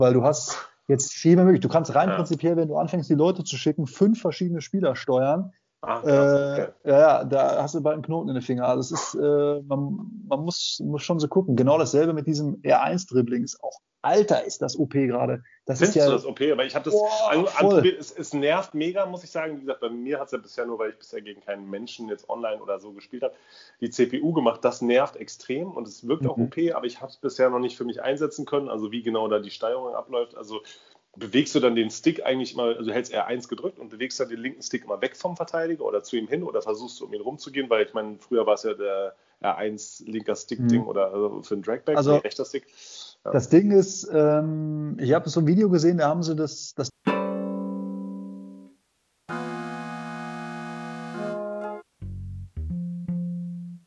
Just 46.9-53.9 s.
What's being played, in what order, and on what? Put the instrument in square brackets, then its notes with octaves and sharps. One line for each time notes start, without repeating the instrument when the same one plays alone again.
[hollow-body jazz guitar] G3 C#4 A4 B4 C5 D5
[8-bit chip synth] E3 A#3 [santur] B3 F4 F5 [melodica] D#5 F#5 G#5
[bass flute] G#3 [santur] F4
[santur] G#4 F5
[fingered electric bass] F#1
D#2
F3
F3